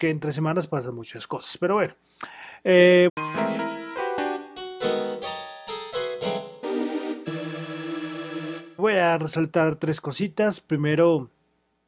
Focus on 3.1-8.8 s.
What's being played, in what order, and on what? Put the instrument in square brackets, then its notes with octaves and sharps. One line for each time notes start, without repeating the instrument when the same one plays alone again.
[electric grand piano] D#3 C6 D#7
E3 G#3 A3 C4 A#4 E5
E4 A#4
F#4 G4 B4 C5
D4 F#4 G4 G#5
[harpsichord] F#4
D#3 G#3 B3 F#4 A4 B4
G4 C#5 D#5 A5 A#5
G#4 A4 G5 A5 A#5
F#4 G#4 B4 C5 E5
D3 E3 F#3 G#3 C4
[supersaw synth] B3 D4 D#4 G4 A#4
D#3 E3 D5 E6 G#6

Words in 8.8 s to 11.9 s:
voy a resaltar tres cositas. Primero,